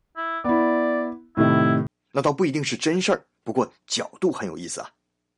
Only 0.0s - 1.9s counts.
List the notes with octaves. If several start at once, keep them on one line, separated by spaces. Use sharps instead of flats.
E4
B3 E4 D5
A2 C3 D#3 E4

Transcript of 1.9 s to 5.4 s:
那倒不一定是真事儿，不过角度很有意思啊。